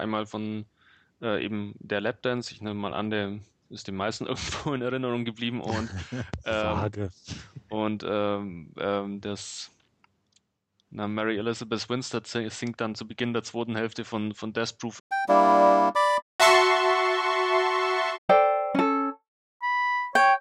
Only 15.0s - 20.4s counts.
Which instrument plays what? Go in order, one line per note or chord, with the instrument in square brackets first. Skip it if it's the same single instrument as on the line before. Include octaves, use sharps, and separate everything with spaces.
[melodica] G5
G3 A#3 D4 E4
D5 B5 D6
[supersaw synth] F#4 E5 A5 C6 C#6
[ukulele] A4 C5 D5 G5
C#4 A4
[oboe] B5
[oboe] C#5 [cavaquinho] G5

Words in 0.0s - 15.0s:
einmal von äh, eben der Lapdance, ich nehme mal an, der ist den meisten irgendwo in Erinnerung geblieben und ähm, und ähm, ähm, das na, Mary Elizabeth Winstead singt dann zu Beginn der zweiten Hälfte von, von Death Proof